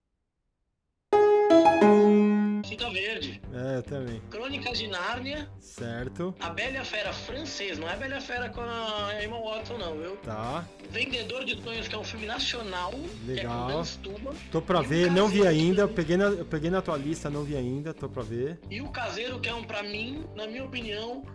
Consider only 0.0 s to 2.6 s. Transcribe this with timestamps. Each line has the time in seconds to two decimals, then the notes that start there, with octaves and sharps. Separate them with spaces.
1.13 G#4
1.50 E4
1.65 G#5
1.81 G#3